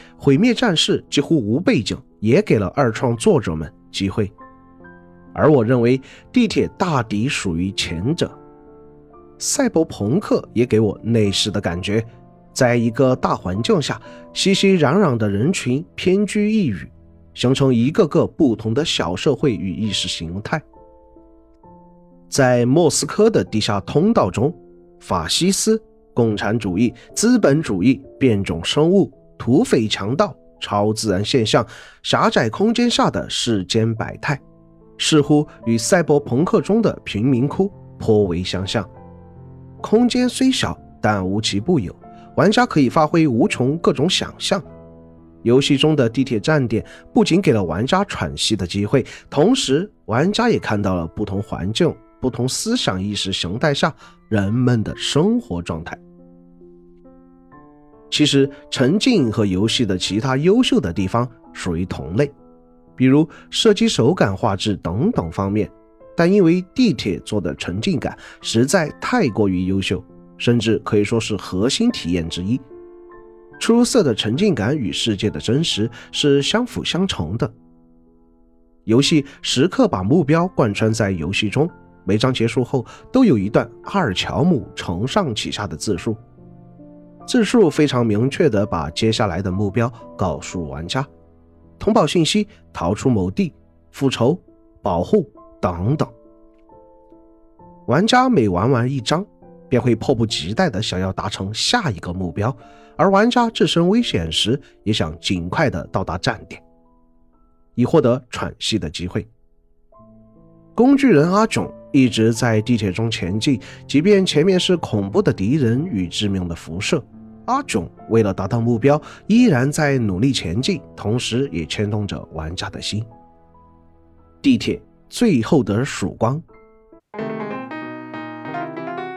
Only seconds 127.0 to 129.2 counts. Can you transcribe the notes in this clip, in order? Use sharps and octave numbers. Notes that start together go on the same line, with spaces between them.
G#3
C3 D#3 A3
A3
G#3
A#2 C4
D#4
B2
A#2 D#4
C3 D#3 D#4
F4
E4
C3 E3 E4
F4
F#4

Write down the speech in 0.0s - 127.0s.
毁灭战士几乎无背景也给了二创作者们机会，而我认为地铁大抵属于前者，赛博朋克也给我类似的感觉。在一个大环境下，熙熙攘攘的人群偏居一隅，形成一个个不同的小社会与意识形态。在莫斯科的地下通道中，法西斯、共产主义、资本主义、变种生物、土匪强盗、超自然现象、狭窄空间下的世间百态，似乎与赛博朋克中的贫民窟颇为相像。空间虽小，但无奇不有。玩家可以发挥无穷各种想象。游戏中的地铁站点不仅给了玩家喘息的机会，同时玩家也看到了不同环境、不同思想意识形态下人们的生活状态。其实，沉浸和游戏的其他优秀的地方属于同类，比如射击手感、画质等等方面，但因为地铁做的沉浸感实在太过于优秀，甚至可以说是核心体验之一。出色的沉浸感与世界的真实是相辅相成的。游戏时刻把目标贯穿在游戏中，每章结束后都有一段阿尔乔姆承上启下的自述，自述非常明确地把接下来的目标告诉玩家：通报信息、逃出某地、复仇、保护等等。玩家每玩完一章，便会迫不及待地想要达成下一个目标。而玩家置身危险时，也想尽快的到达站点，以获得喘息的机会。工具人阿囧一直在地铁中前进，即便前面是恐怖的敌人与致命的辐射，阿囧为了达到目标，依然在努力前进，同时也牵动着玩家的心。地铁最后的曙光，